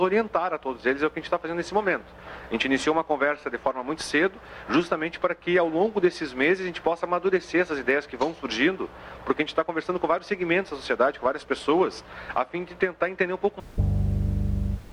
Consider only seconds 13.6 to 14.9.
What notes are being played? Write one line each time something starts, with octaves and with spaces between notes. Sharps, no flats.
G1 D2 G2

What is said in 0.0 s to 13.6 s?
orientar a todos eles, é o que a gente está fazendo nesse momento. A gente iniciou uma conversa de forma muito cedo, justamente para que ao longo desses meses a gente possa amadurecer essas ideias que vão surgindo, porque a gente está conversando com vários segmentos da sociedade, com várias pessoas, a fim de tentar entender um pouco